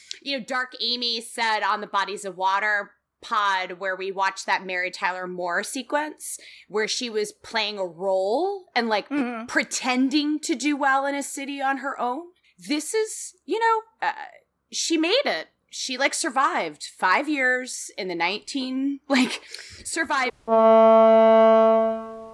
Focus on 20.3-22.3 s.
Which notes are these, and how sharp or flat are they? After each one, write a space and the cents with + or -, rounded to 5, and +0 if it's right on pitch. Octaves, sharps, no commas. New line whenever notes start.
A3 +25